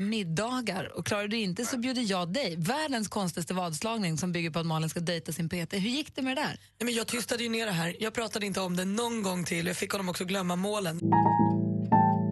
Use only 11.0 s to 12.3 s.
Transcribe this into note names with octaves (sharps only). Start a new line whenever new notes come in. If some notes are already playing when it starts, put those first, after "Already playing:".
Already playing: A2 E3 G3
G#5 A#5
G#5 A#5
A2 E3 G3
A2 E3 G3 G5 A5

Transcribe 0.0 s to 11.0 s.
middagar. Och klarar du inte så bjuder jag dig. Världens konstigaste vadslagning som bygger på att Malin ska dejta sin PT. Hur gick det med det där? Nej, men jag tystade ju ner det här. Jag pratade inte om det någon gång till. Jag fick honom också glömma målen.